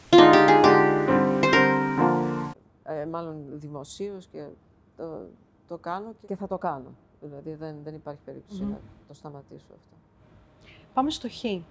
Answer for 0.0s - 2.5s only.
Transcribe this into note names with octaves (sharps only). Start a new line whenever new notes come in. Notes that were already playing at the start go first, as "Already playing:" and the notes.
F4
D3 G#3 D4 D#4
G4
G#4
D3 G#3 D4 G4
D3 G3 C4
C5
D3 G3 C4 A#4
D3 F3 A#3 F4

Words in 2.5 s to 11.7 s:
μάλλον δημοσίως και το, το κάνω και θα το κάνω. Δηλαδή δεν, δεν υπάρχει να το σταματήσω αυτό. Πάμε στο Χ